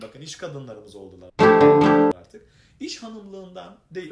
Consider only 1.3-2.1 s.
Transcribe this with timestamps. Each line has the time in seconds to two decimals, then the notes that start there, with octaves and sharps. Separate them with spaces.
1.39 F3 A3 E4 G4
1.61 D3
1.81 F3 A3 E4 G4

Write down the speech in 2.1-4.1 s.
artık. İş hanımlığından değil